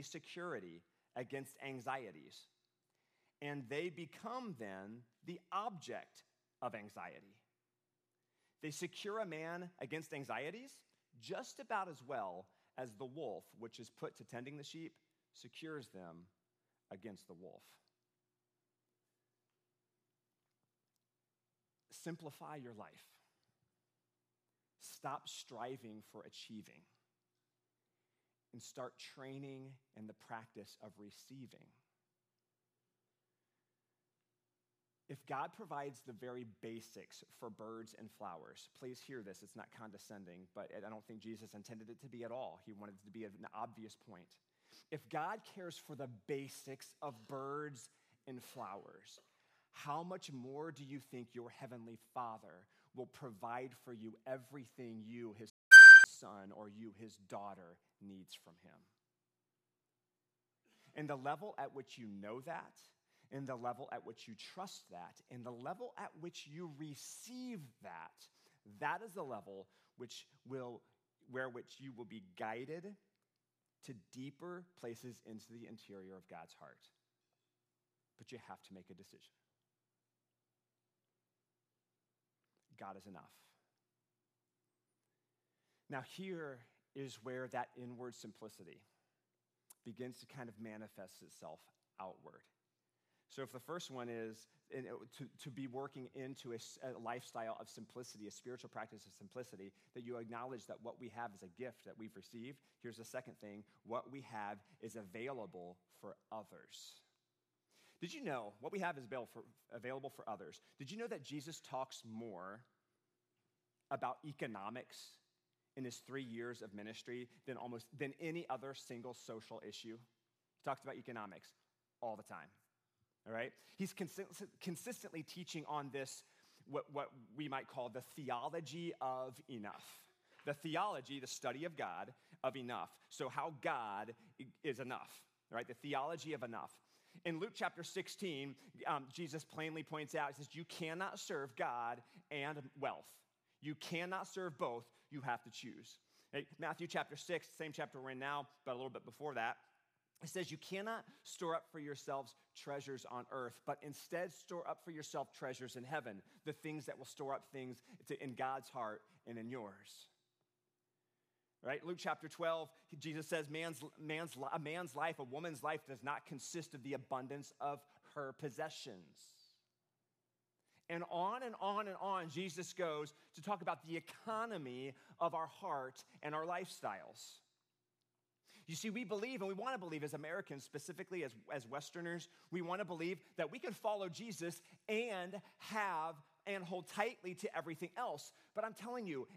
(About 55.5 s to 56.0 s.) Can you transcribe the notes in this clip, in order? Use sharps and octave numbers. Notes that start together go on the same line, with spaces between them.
G6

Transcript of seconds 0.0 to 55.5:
security against anxieties. And they become then the object of anxiety. They secure a man against anxieties just about as well as the wolf, which is put to tending the sheep, secures them against the wolf. Simplify your life. Stop striving for achieving and start training in the practice of receiving. If God provides the very basics for birds and flowers, please hear this. It's not condescending, but I don't think Jesus intended it to be at all. He wanted it to be an obvious point. If God cares for the basics of birds and flowers, how much more do you think your heavenly Father will provide for you everything you, his